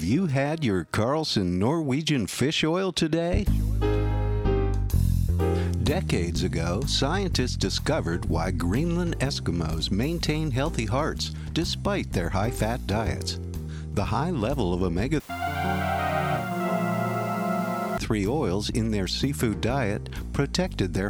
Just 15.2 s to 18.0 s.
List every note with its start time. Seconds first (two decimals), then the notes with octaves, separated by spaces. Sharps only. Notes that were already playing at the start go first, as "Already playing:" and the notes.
15.29 F2 F5
15.42 D3 F#5
15.55 G5
15.64 F#3 F5
15.81 F#3 E5
15.99 D3 D#5
16.16 F#3 F5
16.33 A#2 F5
16.51 F3
16.60 E5
16.68 G#3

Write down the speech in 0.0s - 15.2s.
you had your Carlson Norwegian fish oil today? Decades ago, scientists discovered why Greenland Eskimos maintain healthy hearts despite their high fat diets. The high level of omega